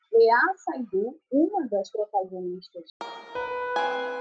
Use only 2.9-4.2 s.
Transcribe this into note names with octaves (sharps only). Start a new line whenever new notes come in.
A#4
B4
C4 G#5